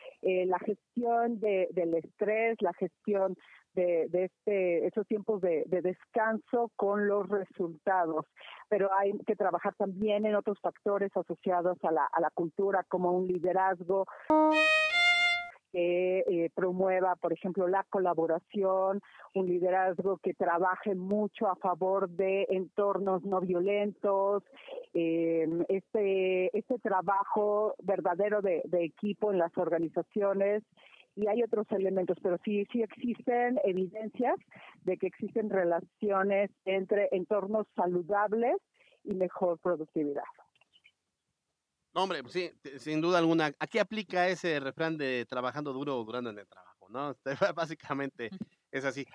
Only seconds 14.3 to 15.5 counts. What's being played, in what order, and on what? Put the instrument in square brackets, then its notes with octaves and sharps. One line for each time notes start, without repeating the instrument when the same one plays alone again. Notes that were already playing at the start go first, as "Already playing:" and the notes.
Already playing: [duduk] D#4
[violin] D#5
F5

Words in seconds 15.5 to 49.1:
que eh, promueva, por ejemplo, la colaboración, un liderazgo que trabaje mucho a favor de entornos no violentos, eh, este, este trabajo verdadero de, de equipo en las organizaciones y hay otros elementos, pero sí, sí existen evidencias de que existen relaciones entre entornos saludables y mejor productividad. No, hombre, sí, sin duda alguna. Aquí aplica ese refrán de trabajando duro o durando en el trabajo, ¿no? Básicamente es así.